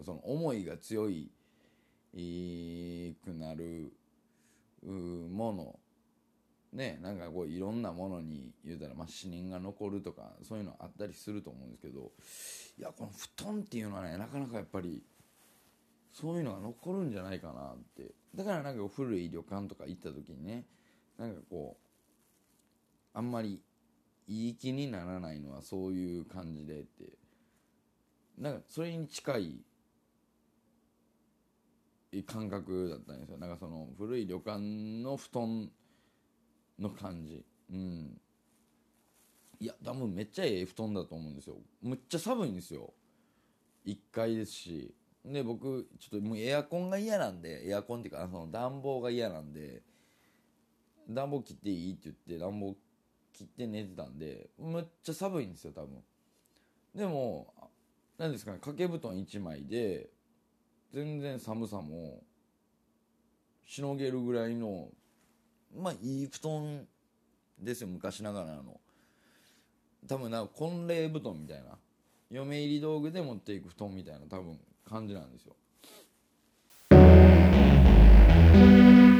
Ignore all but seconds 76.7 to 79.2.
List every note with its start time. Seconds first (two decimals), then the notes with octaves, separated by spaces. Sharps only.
76.91 E2 D3 F#3 D#5
77.52 C#2
77.85 G#1
78.29 E2
78.54 G3 B3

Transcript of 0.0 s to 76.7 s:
その思いが強いくなるもの。ねなんかこういろんなものに言うたら、まあ、思念が残るとかそういうのあったりすると思うんですけどいやこの布団っていうのはねなかなかやっぱりそういうのが残るんじゃないかなって。だからなんか古い旅館とか行った時にねなんかこうあんまりいい気にならないのはそういう感じでって。なんかそれに近い感覚だったんですよ。なんかその古い旅館の布団の感じ。うん。いや多分めっちゃええ布団だと思うんですよ。むっちゃ寒いんですよ。1階ですし。で僕ちょっともうエアコンが嫌なんでエアコンっていうかその暖房が嫌なんで暖房切っていいって言って暖房切って寝てたんでむっちゃ寒いんですよ多分。でも 何ですかね掛け布団1枚で 全然寒さもしのげるぐらいのまあいい布団ですよ昔ながらの。多分な婚礼布団みたいな。嫁入り道具で持っていく布団みたいな多分感じなんですよ。